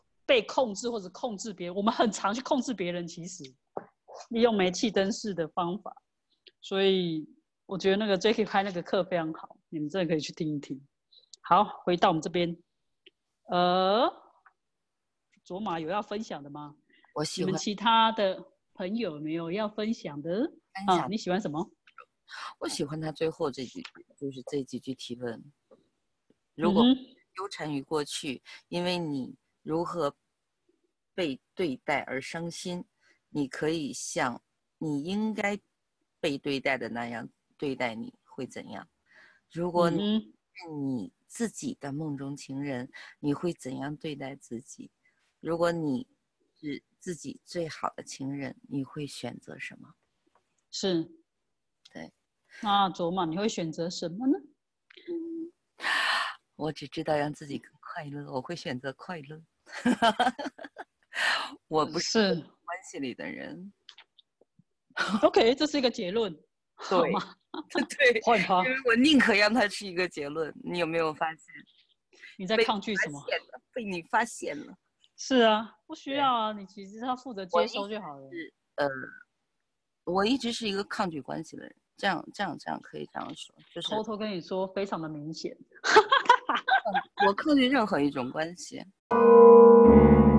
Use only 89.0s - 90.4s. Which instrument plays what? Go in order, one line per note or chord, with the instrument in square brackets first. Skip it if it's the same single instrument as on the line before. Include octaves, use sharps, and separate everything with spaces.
[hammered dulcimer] G#3 A#3 B4
[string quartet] D2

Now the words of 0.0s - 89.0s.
被控制或者控制别人，我们很常去控制别人。其实利用煤气灯式的方法，所以 我觉得那个 Jacky 拍那个课非常好，你们真的可以去听一听。好，回到我们这边，呃，卓玛有要分享的吗？我喜欢。你们其他的朋友没有要分享的啊？你喜欢什么？我喜欢他最后这几句，就是这几句提问。如果纠缠于过去，因为你。如何被对待而伤心？你可以像你应该被对待的那样对待，你会怎样？如果你是你自己的梦中情人，你会怎样对待自己？如果你是自己最好的情人，你会选择什么？是，对。那卓玛，你会选择什么呢？我只知道让自己更快乐，我会选择快乐。哈哈，我不是关系里的人。OK，这是一个结论，对吗？对， 换他，因为我宁可让他是一个结论。你有没有发现？你在抗拒什么？被你发现了。是啊，不需要啊，你其实他负责接收就好了。呃，我一直是一个抗拒关系的人。这样，这样，这样可以这样说，就是偷偷跟你说，非常的明显。我抗拒任何一种关系。